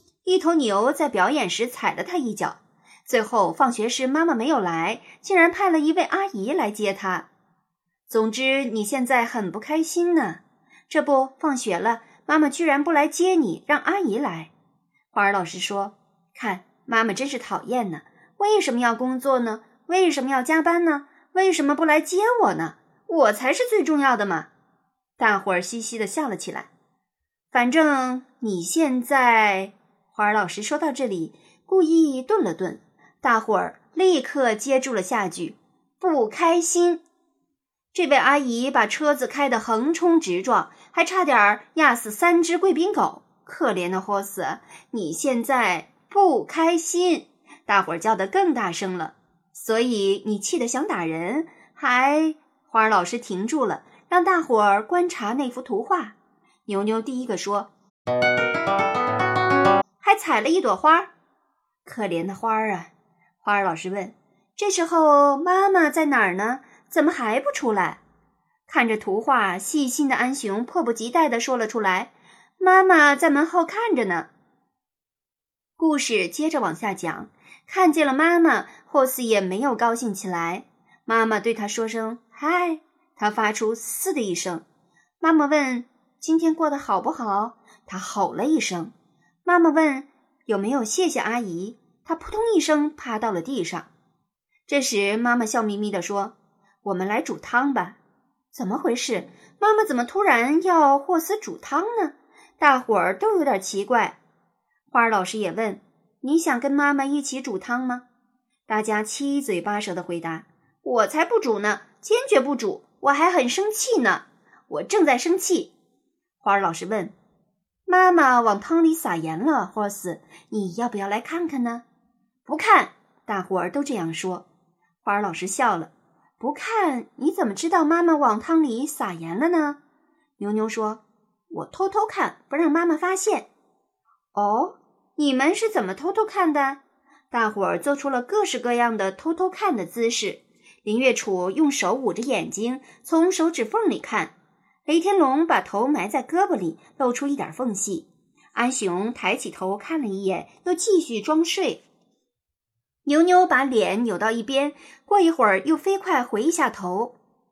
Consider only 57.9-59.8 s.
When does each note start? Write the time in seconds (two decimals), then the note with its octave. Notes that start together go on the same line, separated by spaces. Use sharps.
58.07 B2
58.22 F#5
58.37 A#4
58.54 E4
58.67 G3
58.79 A4
58.94 B3
59.07 A2
59.19 F#4
59.36 F#4
59.50 C#4
59.65 G3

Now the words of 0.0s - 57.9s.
一头牛在表演时踩了他一脚，最后放学时妈妈没有来，竟然派了一位阿姨来接他。总之，你现在很不开心呢。这不，放学了，妈妈居然不来接你，让阿姨来。花儿老师说：“看，妈妈真是讨厌呢。为什么要工作呢？为什么要加班呢？为什么不来接我呢？我才是最重要的嘛！”大伙儿嘻嘻的笑了起来。反正你现在，花儿老师说到这里，故意顿了顿，大伙儿立刻接住了下句：“不开心。”这位阿姨把车子开得横冲直撞，还差点压死三只贵宾狗。可怜的霍斯，你现在不开心，大伙儿叫得更大声了。所以你气得想打人，还……花儿老师停住了，让大伙儿观察那幅图画。牛牛第一个说